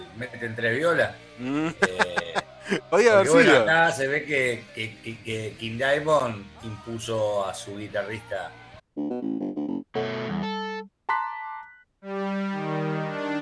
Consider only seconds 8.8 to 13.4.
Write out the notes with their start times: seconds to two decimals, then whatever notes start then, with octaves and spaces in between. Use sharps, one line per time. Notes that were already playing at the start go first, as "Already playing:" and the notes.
8.97 D2
9.10 B2
9.22 A1
9.40 G1
9.56 D2
9.68 F#1
9.95 B2 A3 A4 C#5 F#5
10.29 E2 G3
10.43 A4
11.09 A5 A#5 C6 D6 F#6 B6
12.02 G3
12.52 D#3
13.04 D4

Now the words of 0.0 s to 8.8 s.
meten tres violas. Mm. Eh, bueno, acá se ve que, que, King Diamond impuso a su guitarrista.